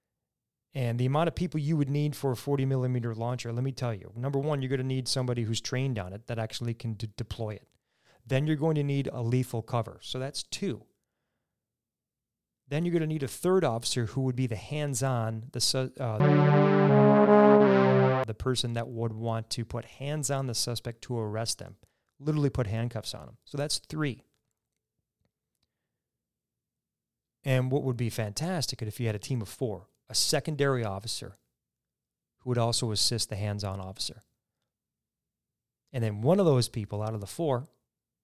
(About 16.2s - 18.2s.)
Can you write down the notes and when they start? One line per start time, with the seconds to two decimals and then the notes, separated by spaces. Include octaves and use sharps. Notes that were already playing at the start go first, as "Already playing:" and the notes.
Already playing: D3 F#3
16.51 G3
16.89 C#3 G#3
17.27 G#3
17.60 C#3
17.67 C3 G3